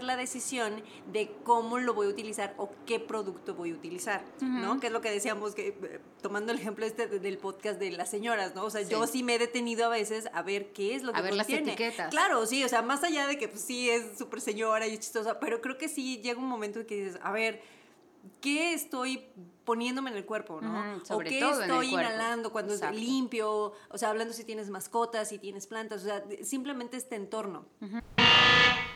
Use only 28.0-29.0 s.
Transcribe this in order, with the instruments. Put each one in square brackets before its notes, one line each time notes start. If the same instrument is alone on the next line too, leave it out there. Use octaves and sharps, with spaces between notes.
[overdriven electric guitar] B3 A#4